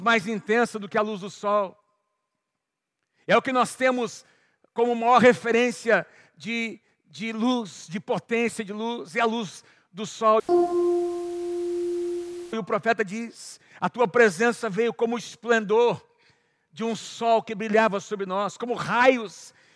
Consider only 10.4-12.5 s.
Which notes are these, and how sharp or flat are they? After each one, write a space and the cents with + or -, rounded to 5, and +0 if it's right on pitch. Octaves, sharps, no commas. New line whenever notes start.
F4 +0